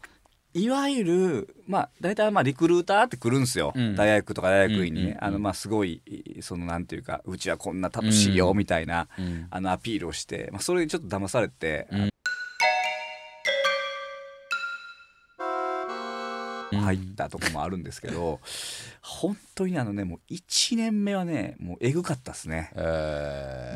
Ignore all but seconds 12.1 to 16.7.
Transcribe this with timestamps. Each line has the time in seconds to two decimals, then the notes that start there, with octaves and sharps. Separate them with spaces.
12.26 F#6
12.60 D#5 F#5 A#5 C#7
12.84 D7 F7
13.45 C#5 D5 B6 C7
13.64 C#5 D6 G6 C7 D7
14.51 F6 E7
15.39 E4 F#4 C5 F5
15.89 A#3 G4 C5 C#6 E6 F#6